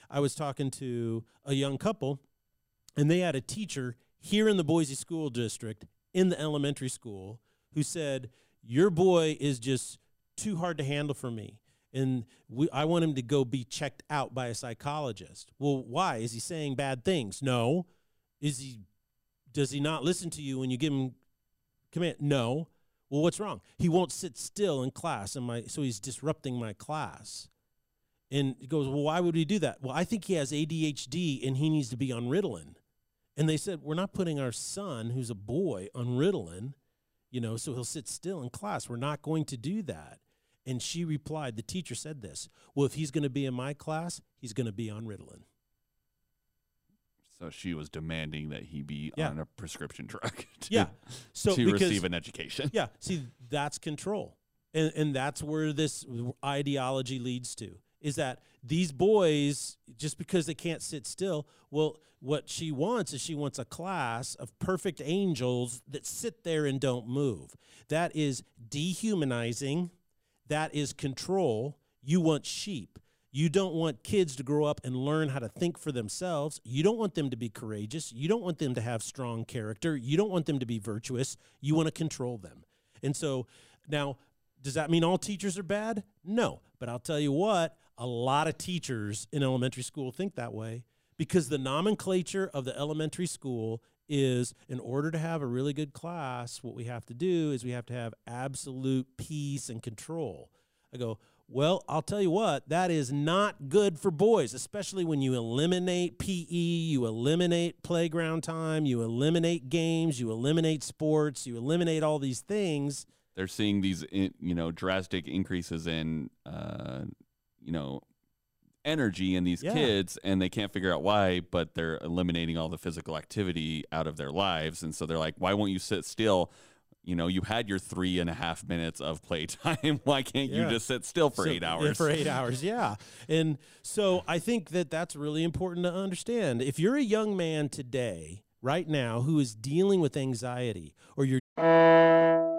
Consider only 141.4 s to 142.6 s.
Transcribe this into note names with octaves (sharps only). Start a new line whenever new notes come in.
E3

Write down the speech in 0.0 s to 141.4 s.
I was talking to a young couple, and they had a teacher here in the Boise School District in the elementary school who said, "Your boy is just too hard to handle for me." And we, I want him to go be checked out by a psychologist. Well, why? Is he saying bad things? No. Is he? Does he not listen to you when you give him command? No. Well, what's wrong? He won't sit still in class, and my so he's disrupting my class. And he goes, well, why would he do that? Well, I think he has ADHD and he needs to be on Ritalin. And they said, we're not putting our son, who's a boy, on Ritalin, you know, so he'll sit still in class. We're not going to do that. And she replied, the teacher said this, well, if he's going to be in my class, he's going to be on Ritalin. So she was demanding that he be Yeah. on a prescription drug to, Yeah. So to because, receive an education. Yeah. See, that's control. And, and that's where this ideology leads to is that these boys, just because they can't sit still, well, what she wants is she wants a class of perfect angels that sit there and don't move. That is dehumanizing. That is control. You want sheep. You don't want kids to grow up and learn how to think for themselves. You don't want them to be courageous. You don't want them to have strong character. You don't want them to be virtuous. You want to control them. And so now, does that mean all teachers are bad? No. But I'll tell you what, a lot of teachers in elementary school think that way because the nomenclature of the elementary school is in order to have a really good class, what we have to do is we have to have absolute peace and control. I go, well, I'll tell you what, that is not good for boys, especially when you eliminate PE, you eliminate playground time, you eliminate games, you eliminate sports, you eliminate all these things. They're seeing these, you know, drastic increases in, uh, you know, energy in these Yeah. kids, and they can't figure out why. But they're eliminating all the physical activity out of their lives, and so they're like, "Why won't you sit still?" You know, you had your three and a half minutes of playtime. Why can't Yeah. you just sit still for So- eight hours? For eight hours, yeah. And so I think that that's really important to understand. If you're a young man today, right now, who is dealing with anxiety or you're